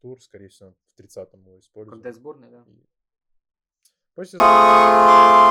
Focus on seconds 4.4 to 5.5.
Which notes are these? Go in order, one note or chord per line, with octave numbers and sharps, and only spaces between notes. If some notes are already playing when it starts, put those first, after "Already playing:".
Already playing: A3 C4 F4 G#4 C#6 D#6
C6 D6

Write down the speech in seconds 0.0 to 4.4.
тур. Скорее всего, в 30-м его использую. когда сборная, да? И После